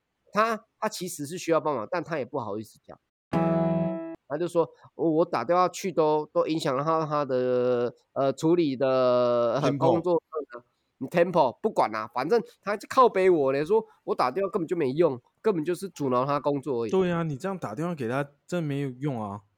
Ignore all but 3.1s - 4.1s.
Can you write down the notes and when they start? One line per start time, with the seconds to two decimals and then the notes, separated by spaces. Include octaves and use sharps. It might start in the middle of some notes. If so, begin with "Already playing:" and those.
3.33 E2 E3 F#3 E5